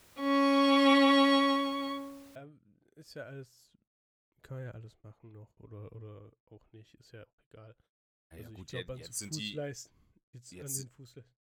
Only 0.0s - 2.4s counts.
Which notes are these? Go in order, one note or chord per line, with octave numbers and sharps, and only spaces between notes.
C#4 C#6